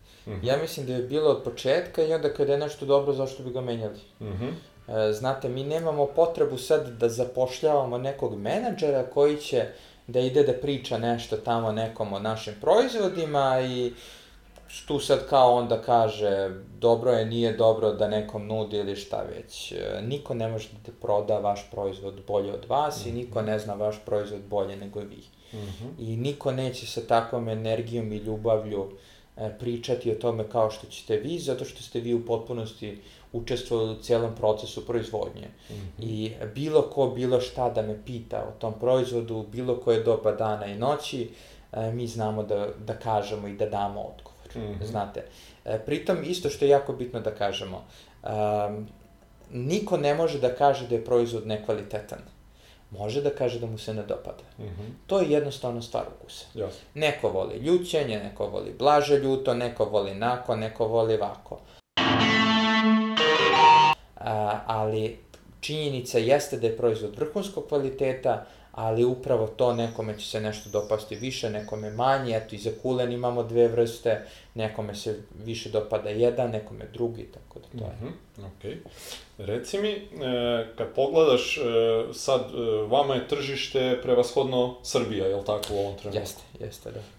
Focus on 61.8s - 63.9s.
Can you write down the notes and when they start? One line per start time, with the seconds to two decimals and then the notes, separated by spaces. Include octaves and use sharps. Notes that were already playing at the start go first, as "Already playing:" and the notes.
61.98 F2 A2
62.20 A3
63.18 D#4 A#4
63.35 G4 B4
63.53 G5 A#5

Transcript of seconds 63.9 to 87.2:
A, ali činjenica jeste da je proizvod vrhunskog kvaliteta, ali upravo to nekome će se nešto dopasti više, nekome manje, eto i za kulen imamo dve vrste, nekome se više dopada jedan, nekome drugi, tako da to je. Mm -hmm, ok. Reci mi, e, kad pogledaš, e, sad e, vama je tržište prevashodno Srbija, je li tako u ovom trenutku? Jeste, jeste, da.